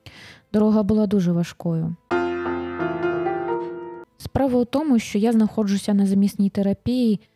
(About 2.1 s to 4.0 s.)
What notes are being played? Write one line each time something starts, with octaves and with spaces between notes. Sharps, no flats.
F2 F4
F2
E3 F4
F4
E3
G4
F3 A#4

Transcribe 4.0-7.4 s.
Справа у тому, що я знаходжуся на замісній терапії